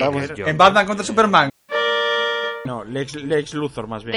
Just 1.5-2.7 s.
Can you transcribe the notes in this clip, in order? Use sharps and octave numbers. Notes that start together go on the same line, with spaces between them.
A#4 D5